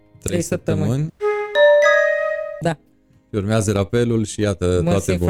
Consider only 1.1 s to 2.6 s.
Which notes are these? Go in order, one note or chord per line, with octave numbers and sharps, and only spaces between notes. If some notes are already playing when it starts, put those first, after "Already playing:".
G#4
D5 A#5
D#5 D#6 G#6 B6